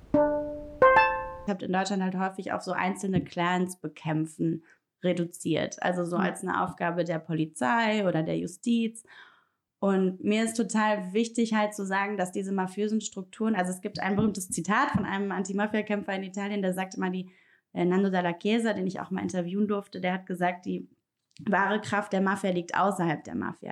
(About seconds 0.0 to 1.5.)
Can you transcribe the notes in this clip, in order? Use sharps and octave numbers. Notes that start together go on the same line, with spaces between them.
D4
C5
A5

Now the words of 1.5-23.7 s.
habt, in Deutschland halt häufig auf so einzelne Clans bekämpfen reduziert. Also so mhm. als eine Aufgabe der Polizei oder der Justiz. Und mir ist total wichtig halt zu sagen, dass diese mafiösen Strukturen, also es gibt ein berühmtes Zitat von einem Anti-Mafia-Kämpfer in Italien, der sagt immer die, äh, Nando Dalla Chiesa, den ich auch mal interviewen durfte, der hat gesagt, die wahre Kraft der Mafia liegt außerhalb der Mafia.